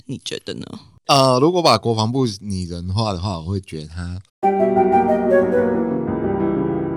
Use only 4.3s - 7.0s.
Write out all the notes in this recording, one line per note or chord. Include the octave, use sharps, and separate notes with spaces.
G3 G5
B2 E5
B1 G5
A#3 G5
G3 D#5
B2
C#5
B1
B4
A#3
E3
C#3
C#2
G3
E3
C#3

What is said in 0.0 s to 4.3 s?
你觉得呢？呃，如果把国防部拟人化的话，我会觉得他，